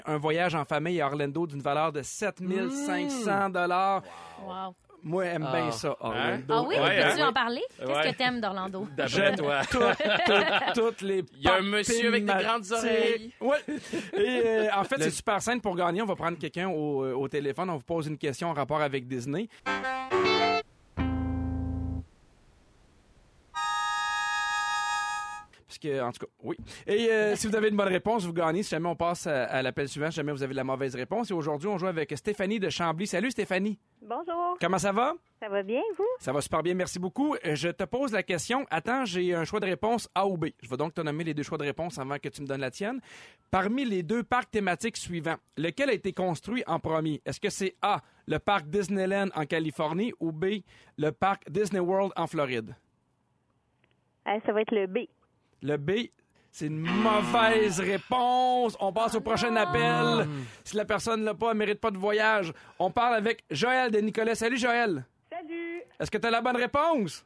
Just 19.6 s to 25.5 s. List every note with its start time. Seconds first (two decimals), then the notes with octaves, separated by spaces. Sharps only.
19.66 G2 C4
19.83 C4
20.11 G2 A#2 F#4
20.26 A4
20.40 F5
20.97 A1 E2 A#3 C4
23.56 G#5 A#5 D#6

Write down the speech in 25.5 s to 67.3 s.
Puisque, en tout cas, oui. Et euh, si vous avez une bonne réponse, vous gagnez. Si jamais on passe à, à l'appel suivant, si jamais vous avez la mauvaise réponse. Et aujourd'hui, on joue avec Stéphanie de Chambly. Salut Stéphanie. Bonjour, Comment ça va? ça va bien, vous? Ça va super bien, merci beaucoup. Euh, Je te pose la question. Attends, j'ai un choix de réponse A ou B. Je vais donc te nommer les deux choix de réponse avant que tu me donnes la tienne. Parmi les deux parcs thématiques suivants, lequel a été construit en premier? Est-ce que c'est A, le parc Disneyland en Californie ou B, le parc Disney World en Floride? Euh, ça va être le B. Le B, c'est une mauvaise réponse. On passe au prochain appel. Si la personne l'a pas, elle mérite pas de voyage. On parle avec Joël de Nicolas. Salut Joël. Salut! Est-ce que tu as la bonne réponse?